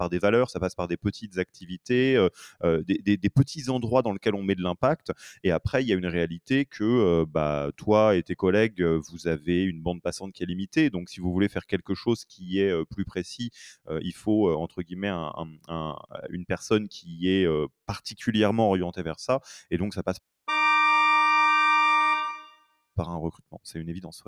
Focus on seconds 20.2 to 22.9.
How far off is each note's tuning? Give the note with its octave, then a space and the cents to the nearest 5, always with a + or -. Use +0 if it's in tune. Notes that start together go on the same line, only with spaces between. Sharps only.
D#4 -10 A#5 +0 D6 +15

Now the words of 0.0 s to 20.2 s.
par des valeurs, ça passe par des petites activités, des, des, petits endroits dans lesquels on met de l'impact. Et après, il y a une réalité que bah toi et tes collègues, vous avez une bande passante qui est limité. Donc, si vous voulez faire quelque chose qui est euh, plus précis, euh, il faut, euh, entre guillemets, une personne qui est particulièrement orientée vers ça. Et donc, ça passe